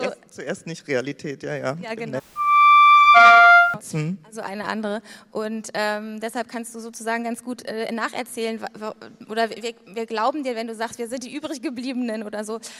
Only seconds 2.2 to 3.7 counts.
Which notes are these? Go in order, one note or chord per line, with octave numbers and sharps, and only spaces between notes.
D6
F5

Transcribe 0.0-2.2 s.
Erst, zuerst nicht Realität, ja, ja. Ja, genau.